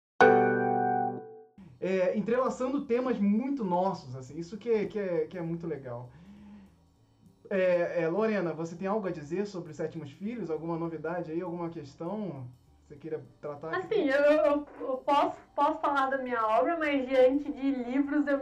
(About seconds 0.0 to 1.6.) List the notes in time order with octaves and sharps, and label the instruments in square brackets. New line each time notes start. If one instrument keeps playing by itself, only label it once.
[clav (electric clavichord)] B2 G3 [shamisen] B3 [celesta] A4 [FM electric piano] F#5 G5